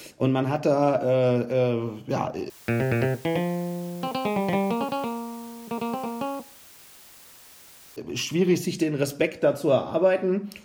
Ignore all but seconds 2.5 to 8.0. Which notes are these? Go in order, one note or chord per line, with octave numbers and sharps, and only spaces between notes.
A#2
C3
A#2
C3
E3
F3
C4
C4
G#3
G3
F3
G3
A#3
C#4
C#4
A#3
A#3
A#3
C4
A#3
C#4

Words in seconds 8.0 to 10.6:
schwierig, sich den Respekt dazu erarbeiten.